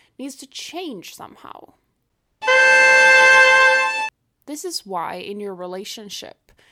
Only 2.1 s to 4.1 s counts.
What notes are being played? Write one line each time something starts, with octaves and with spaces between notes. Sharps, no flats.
C5 A5